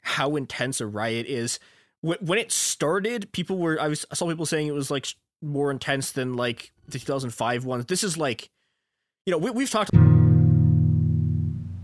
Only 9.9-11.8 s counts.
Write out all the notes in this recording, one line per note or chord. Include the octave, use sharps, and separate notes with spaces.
F#2 A#2 D#3 F3